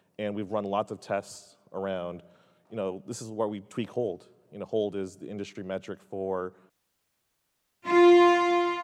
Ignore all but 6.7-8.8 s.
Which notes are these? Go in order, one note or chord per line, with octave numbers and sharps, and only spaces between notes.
F4